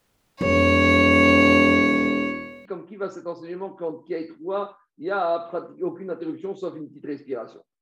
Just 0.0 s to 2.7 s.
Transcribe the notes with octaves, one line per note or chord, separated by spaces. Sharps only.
E1 F2 C#5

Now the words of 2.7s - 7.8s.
comme qui va cet enseignement quand qui a trois, il n'y a aucune interruption sauf une petite respiration.